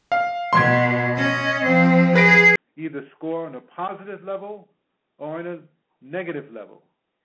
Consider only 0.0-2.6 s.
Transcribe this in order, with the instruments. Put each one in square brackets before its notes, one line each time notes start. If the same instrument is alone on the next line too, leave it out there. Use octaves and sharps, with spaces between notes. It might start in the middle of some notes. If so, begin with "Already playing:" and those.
[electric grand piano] F5
[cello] B2 [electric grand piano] C6 G#6
[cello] C#4 D#5
F3 C4
[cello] G#4 [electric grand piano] B4 A#6 D7